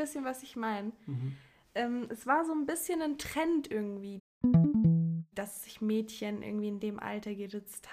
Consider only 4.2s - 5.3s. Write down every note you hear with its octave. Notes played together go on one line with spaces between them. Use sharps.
B3
E3
D4
A3
E3